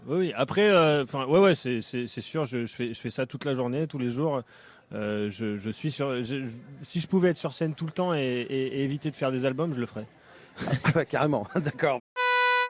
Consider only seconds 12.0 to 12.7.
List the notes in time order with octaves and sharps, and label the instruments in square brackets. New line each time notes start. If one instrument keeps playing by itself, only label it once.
[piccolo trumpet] B4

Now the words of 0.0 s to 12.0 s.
Oui, oui. Après, euh, enfin, ouais, ouais, c'est, sûr. Je, je fais, je fais ça toute la journée, tous les jours. Euh, je, je suis sur. je- je- si je pouvais être sur scène tout le temps et, et- et éviter de faire des albums, je le ferais. Ah bah, Carrément, d'accord.